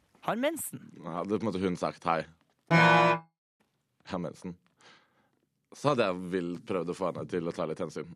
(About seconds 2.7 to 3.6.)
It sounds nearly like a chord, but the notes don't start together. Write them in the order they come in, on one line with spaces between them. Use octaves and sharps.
E3 F3 A#2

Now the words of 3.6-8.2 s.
jeg så hadde jeg vil prøvd å få henne til å ta litt hensyn.